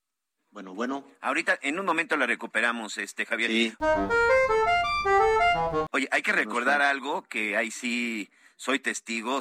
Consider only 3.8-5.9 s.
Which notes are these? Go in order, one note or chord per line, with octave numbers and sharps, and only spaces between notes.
D#4
G2
A#4
C5
A4
F5
D6
G4
A4
F5
E3
D#3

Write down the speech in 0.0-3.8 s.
Bueno, bueno. Ahorita, en un momento la recuperamos, este Javier.